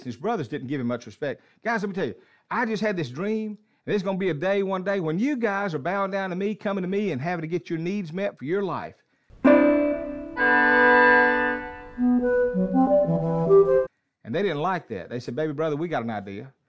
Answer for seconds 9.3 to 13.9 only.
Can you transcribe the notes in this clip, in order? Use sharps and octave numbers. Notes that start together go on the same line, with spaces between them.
C4 D4 E4 D5
D3 B3 B4 A5
B3
B4
F#3
C4
D5
E3
E3
G4
C5